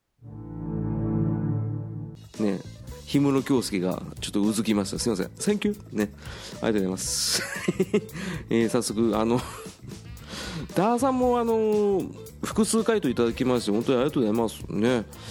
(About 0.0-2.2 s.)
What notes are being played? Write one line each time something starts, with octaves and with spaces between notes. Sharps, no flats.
A1 D3 E3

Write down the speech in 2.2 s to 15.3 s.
ね、氷室京介がちょっとうずきました。すいません。Thank you ね。ありがとうございます。えー、早速、あのダーさんもあの複数回答いただきまして本当にありがとうございますね、